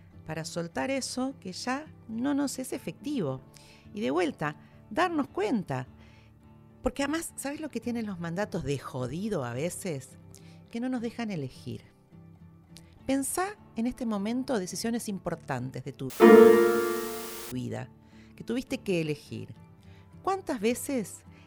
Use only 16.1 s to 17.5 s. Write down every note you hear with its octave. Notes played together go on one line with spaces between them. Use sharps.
A#3 F4 A4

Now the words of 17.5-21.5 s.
vida, que tuviste que elegir. ¿Cuántas veces